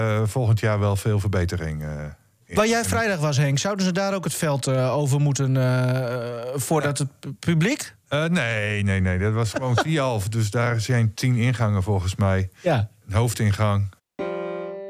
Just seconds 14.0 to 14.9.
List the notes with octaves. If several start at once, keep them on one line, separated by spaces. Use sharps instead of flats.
F3 G3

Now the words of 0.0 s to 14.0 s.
eh, volgend jaar wel veel verbetering uh, Waar jij vrijdag was, Henk, zouden ze daar ook het veld eh, over moeten eh, voordat het pu- publiek? Eh, nee, nee, nee, dat was gewoon Tialf, dus daar zijn tien ingangen volgens mij. Ja. Een hoofdingang